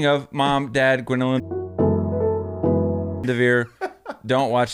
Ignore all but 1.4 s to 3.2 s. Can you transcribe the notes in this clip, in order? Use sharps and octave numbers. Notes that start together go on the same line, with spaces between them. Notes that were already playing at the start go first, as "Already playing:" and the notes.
Already playing: F#2 E3
F#4
F#2 E3 G#3 B3 A4
B4
A4
F#2 E3 G#3 B3 B4